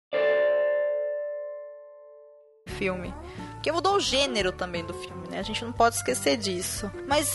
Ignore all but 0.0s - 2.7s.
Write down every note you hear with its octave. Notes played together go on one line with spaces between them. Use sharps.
A4 C5 D5